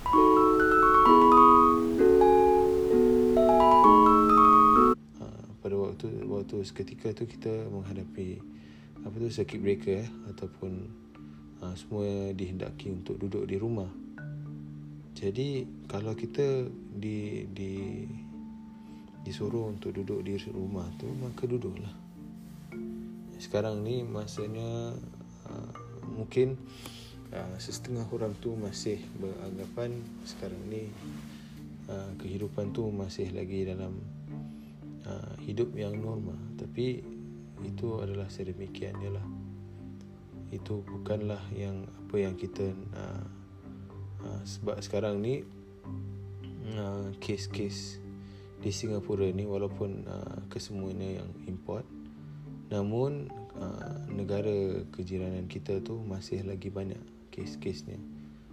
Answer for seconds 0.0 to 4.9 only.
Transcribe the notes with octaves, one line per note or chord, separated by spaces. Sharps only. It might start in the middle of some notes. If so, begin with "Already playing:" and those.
B5
D#4 F#4 A4 C#6
E6
F#6
E6
C#6
C#6
B3 E4 G#4 B5
B5
D#6
C#6
C#4 F#4 A4
G#5
B3 F#4 A4
E5
G#5
B5
B5
A3 D#4 G#4 C#6
E6
D#6
C#6
D#6
C#6
B3 F#4 A4 E6